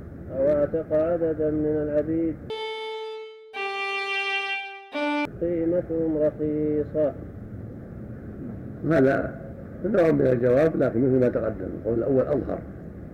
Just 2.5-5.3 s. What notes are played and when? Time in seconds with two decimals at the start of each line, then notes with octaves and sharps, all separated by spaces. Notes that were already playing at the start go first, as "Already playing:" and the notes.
Already playing: A4
3.55 G4
4.93 D4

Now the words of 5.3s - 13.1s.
قيمتهم رخيصة. هذا نوع من الجواب لكن مثل ما تقدم القول الأول أظهر